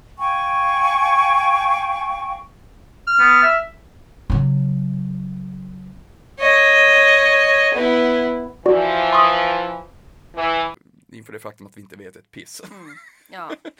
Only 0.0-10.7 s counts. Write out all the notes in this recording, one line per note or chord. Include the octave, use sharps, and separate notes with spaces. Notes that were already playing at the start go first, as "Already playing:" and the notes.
F5 G5 G#5 C#6
F6
B3
E5
C#3 F#3
C#5 D#5
B3 E4
E3 F3 F#4 D5
C6 C#6 D#6
E3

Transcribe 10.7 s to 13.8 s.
inför det faktum att vi inte vet ett piss. Ja,